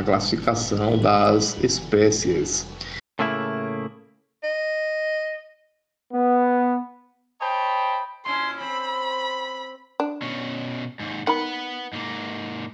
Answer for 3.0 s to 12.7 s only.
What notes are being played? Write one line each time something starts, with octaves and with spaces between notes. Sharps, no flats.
A2 C#3 A3 A#3 E4
D#5
B3
C5 C#5 D#5 G5 A5 B5
A#2 C#4 E4 C6
C4 B5
D4
B2 C#4
D#2 G#2
D#3 B4 F#5 B5
G#2 A#3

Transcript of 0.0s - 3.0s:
classificação das espécies.